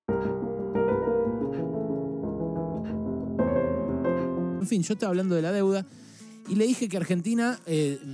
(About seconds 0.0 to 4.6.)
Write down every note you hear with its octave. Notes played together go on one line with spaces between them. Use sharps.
C2 A#4
C2
A#3
G3
C2 A#4
C2 B4
A#3 A#4
A#2
C#3
E3
A3
C#3
A3
C#2
E3
E3
F1
F1
C3
F1
E2 C5
C#5
C3 C5
F1
C3
F3 C5
C3
F3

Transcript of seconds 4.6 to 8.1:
En fin, yo estaba hablando de la deuda y le dije que Argentina eh,